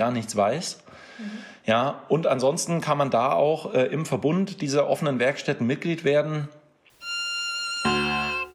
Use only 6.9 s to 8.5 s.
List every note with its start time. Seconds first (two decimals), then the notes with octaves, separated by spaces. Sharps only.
7.03 F6
7.85 D2 C5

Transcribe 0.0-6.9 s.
gar nichts weiß. Mhm. Ja, und ansonsten kann man da auch äh, im Verbund dieser offenen Werkstätten Mitglied werden